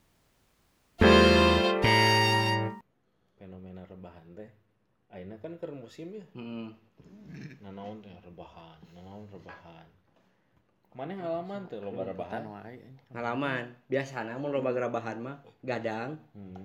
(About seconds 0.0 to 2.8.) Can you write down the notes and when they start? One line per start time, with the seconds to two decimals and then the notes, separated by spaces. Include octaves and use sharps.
1.01 E2 G3 A3 F4 C5
1.84 A2 A#5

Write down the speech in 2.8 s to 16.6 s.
Fenomena rebahan teh Aina kan keur musim ya. Hmm. Nanaon teh rebahan, nanaon rebahan. Maneh ngalaman teh loba rebahan? Wae anjing. Ngalaman. Biasana mun loba rebahan mah gadang, Hmm.